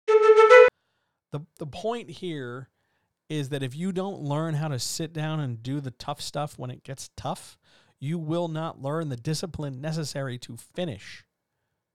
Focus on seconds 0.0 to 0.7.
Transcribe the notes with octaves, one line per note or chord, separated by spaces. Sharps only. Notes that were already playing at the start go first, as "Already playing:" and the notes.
A4
A4
A4
B4